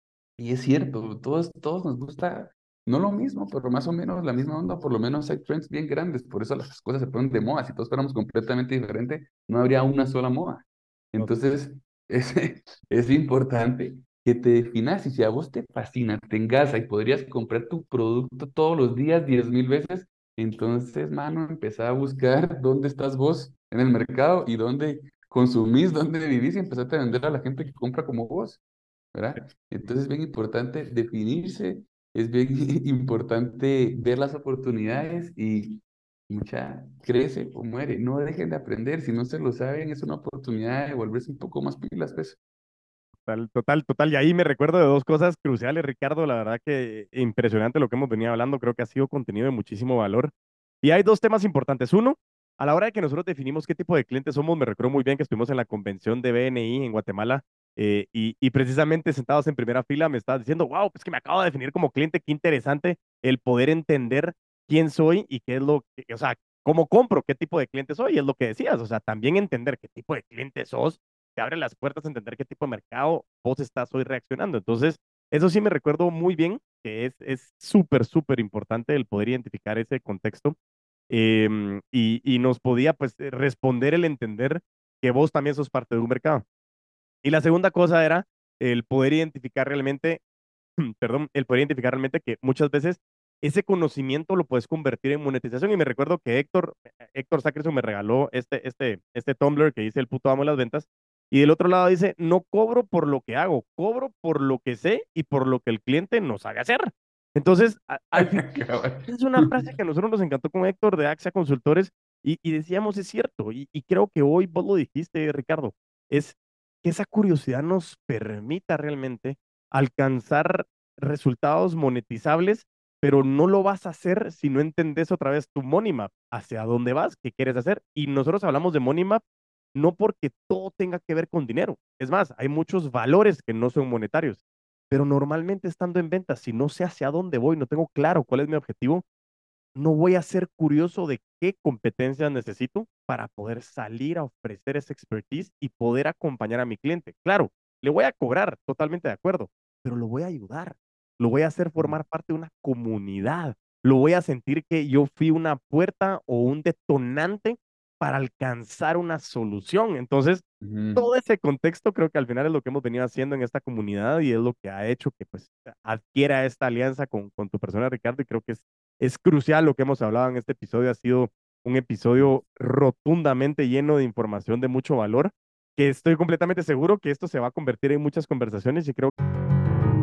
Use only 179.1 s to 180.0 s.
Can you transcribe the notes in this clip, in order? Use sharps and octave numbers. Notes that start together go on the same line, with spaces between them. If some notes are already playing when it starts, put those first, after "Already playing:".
F#2 C#3
F#1
F#2 C#3
A1
A2 G#3 D#4